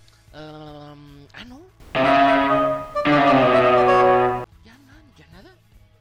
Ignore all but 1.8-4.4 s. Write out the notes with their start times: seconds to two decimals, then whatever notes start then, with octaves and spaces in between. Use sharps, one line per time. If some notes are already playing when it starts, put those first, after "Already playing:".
1.96 C3
2.04 C#3 E5
2.27 E5
2.50 D#5
2.95 D5
3.07 D3 D5
3.18 C#3
3.26 D5
3.30 C3
3.41 B2 D#5
3.54 E5
3.65 D#5
3.76 D5
3.87 C#5